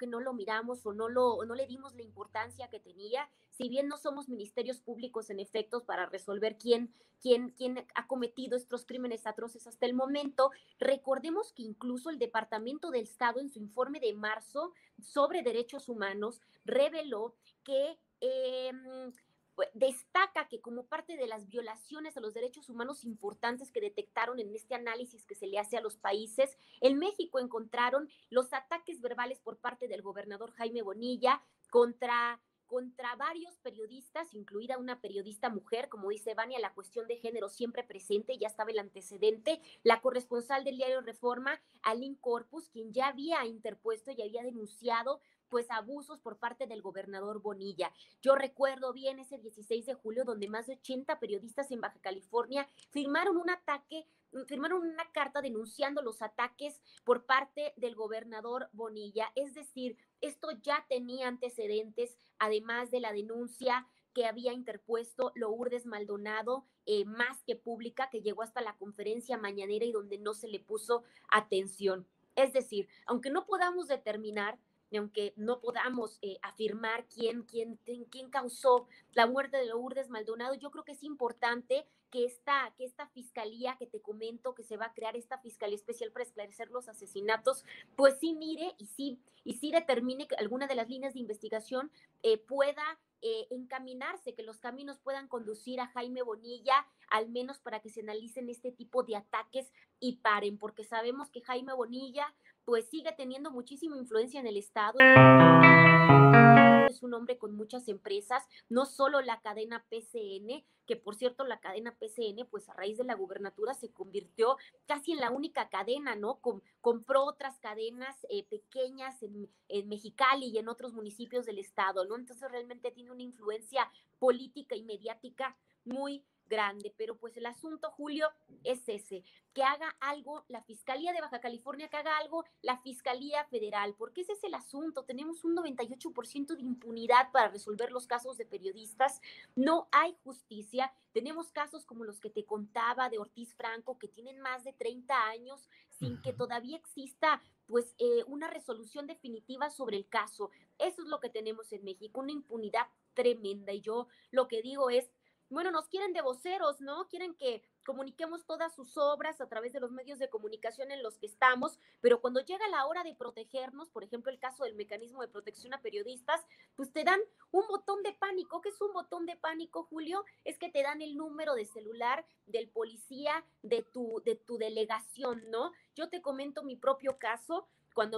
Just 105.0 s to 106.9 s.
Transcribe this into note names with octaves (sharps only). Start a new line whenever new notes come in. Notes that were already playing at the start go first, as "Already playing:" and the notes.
Already playing: C4
C3
E3
E4
E4
C#3
A#3
C#4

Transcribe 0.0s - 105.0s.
que no lo miramos o no, lo, no le dimos la importancia que tenía, si bien no somos ministerios públicos en efectos para resolver quién, quién, quién ha cometido estos crímenes atroces hasta el momento, recordemos que incluso el Departamento del Estado en su informe de marzo sobre derechos humanos reveló que... Eh, destaca que como parte de las violaciones a los derechos humanos importantes que detectaron en este análisis que se le hace a los países, en México encontraron los ataques verbales por parte del gobernador Jaime Bonilla contra contra varios periodistas, incluida una periodista mujer, como dice Vania, la cuestión de género siempre presente, ya estaba el antecedente, la corresponsal del diario Reforma, Aline Corpus, quien ya había interpuesto y había denunciado pues abusos por parte del gobernador Bonilla. Yo recuerdo bien ese 16 de julio donde más de 80 periodistas en Baja California firmaron un ataque firmaron una carta denunciando los ataques por parte del gobernador Bonilla. Es decir, esto ya tenía antecedentes, además de la denuncia que había interpuesto Lourdes Maldonado, eh, más que pública, que llegó hasta la conferencia mañanera y donde no se le puso atención. Es decir, aunque no podamos determinar y aunque no podamos eh, afirmar quién, quién, quién causó la muerte de Lourdes Maldonado, yo creo que es importante que esta, que esta fiscalía que te comento que se va a crear, esta fiscalía especial para esclarecer los asesinatos, pues sí mire y sí, y sí determine que alguna de las líneas de investigación eh, pueda eh, encaminarse, que los caminos puedan conducir a Jaime Bonilla, al menos para que se analicen este tipo de ataques y paren, porque sabemos que Jaime Bonilla pues sigue teniendo muchísima influencia en el Estado,